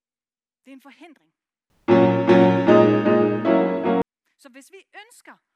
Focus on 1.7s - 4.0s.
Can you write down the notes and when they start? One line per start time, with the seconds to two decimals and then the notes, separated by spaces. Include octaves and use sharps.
1.88 A#2 F#3 C#4
2.27 A#2 F#3 C#4
2.67 A#2 G#3 D#4
3.05 A#2 G#3 D#4
3.45 F#3 A#3 C#4 E4
3.84 F#3 A#3 C#4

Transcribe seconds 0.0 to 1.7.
Det er en forhindring.